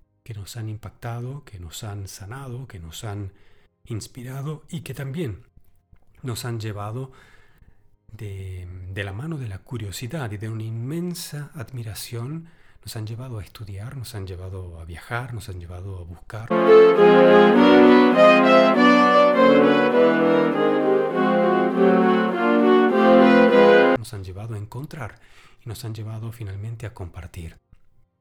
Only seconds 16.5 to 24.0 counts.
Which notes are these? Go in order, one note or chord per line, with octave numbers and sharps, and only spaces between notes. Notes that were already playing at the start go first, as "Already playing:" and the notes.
Already playing: F3 A3 C#4
A4
F3 G#3 C4 G#4
G#4
F#3 B3 D4 A#4
B4
F3 G#3 C4 D#5
E5
F#3 B3 D4 D5
D3 F#3 A#3 C#4 C5
B4
E3 G#3 B3 D4 B4
A#4
D#3 G#3 C4 G#4
G4
F3 G#3 C4 F#4
F#4
F#3 A3 C4 G4
F#4
F#3 A#3 D4 F4
F#4
F3 A3 C4 G4
B4
F3 G#3 C4 B4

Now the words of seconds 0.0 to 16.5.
que nos han impactado, que nos han sanado, que nos han inspirado y que también nos han llevado de, de, la mano de la curiosidad y de una inmensa admiración, nos han llevado a estudiar, nos han llevado a viajar, nos han llevado a buscar,